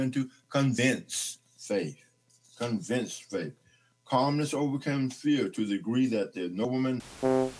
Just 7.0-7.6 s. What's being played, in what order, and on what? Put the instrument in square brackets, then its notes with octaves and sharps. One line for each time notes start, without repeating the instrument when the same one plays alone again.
[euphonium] C3